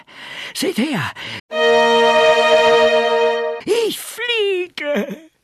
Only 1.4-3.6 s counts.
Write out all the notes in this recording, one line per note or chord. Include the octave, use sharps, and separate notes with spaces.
A#3 D#5